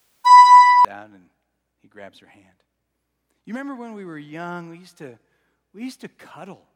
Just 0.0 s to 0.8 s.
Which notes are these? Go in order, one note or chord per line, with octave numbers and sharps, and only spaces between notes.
B5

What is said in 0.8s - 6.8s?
out and he grabs her hand. You remember when we were young? We used to, we used to cuddle